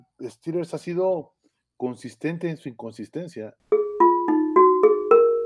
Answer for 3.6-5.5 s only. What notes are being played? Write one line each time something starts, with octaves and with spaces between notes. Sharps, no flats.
G#4
F4
D#4
F#4
G#4
A#4